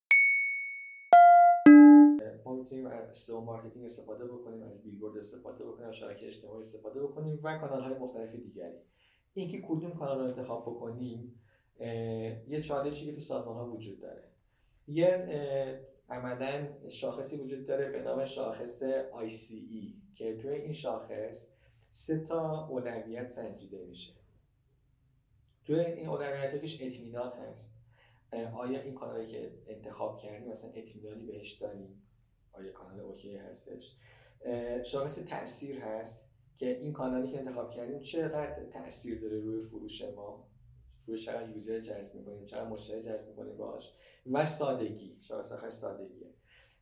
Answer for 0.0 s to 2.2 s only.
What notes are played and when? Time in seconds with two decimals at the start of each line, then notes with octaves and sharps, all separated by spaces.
0.11 C#7
1.13 F5
1.66 D4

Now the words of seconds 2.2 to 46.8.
ما می‌تونیم از SEO marketing استفاده بکنیم از بیلبورد استفاده بکنیم از شبکه اجتماعی استفاده بکنیم و کانال های مختلف دیگری. اینکه کدوم کانال رو انتخاب بکنیم یه چالشی که تو سازمان ها وجود داره. یه عملا شاخصی وجود داره به نام شاخص ICE که توی این شاخص سه تا اولویت سنجیده میشه. توی این اولویت یکیش اطمینان هست. آیا این کانالی که انتخاب کردیم مثلا اطمینانی بهش داریم آیا کانال OK هستش؟ شاخص تاثیر هست که این کانالی که انتخاب کردیم چقدر تاثیر داره روی فروش ما؟ روی چقدر user جذب می‌کنیم چقدر مشتری جذب می‌کنیم باش و سادگی شاخص آخر سادگیه.